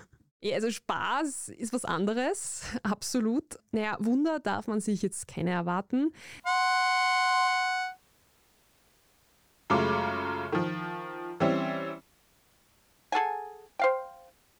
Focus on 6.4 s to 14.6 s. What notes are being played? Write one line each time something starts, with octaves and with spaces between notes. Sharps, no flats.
F#5 C6
F#2 C#3 G#3 A3 F4 D6
D#3 F3
E3 G3 C4 C#4
G#4 A4 F#5 G#5
C5 F5 G5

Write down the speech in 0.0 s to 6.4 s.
Ja, also Spaß ist was anderes, absolut. Naja, Wunder darf man sich jetzt keine erwarten.